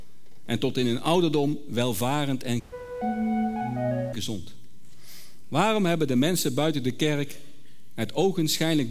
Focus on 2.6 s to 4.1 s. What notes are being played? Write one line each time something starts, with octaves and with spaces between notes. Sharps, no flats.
B4
A3 F#5
F#5
F#5
G#5
B2 F#5
D#5
C#5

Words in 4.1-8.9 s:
gezond? Waarom hebben de mensen buiten de kerk het ogenschijnlijk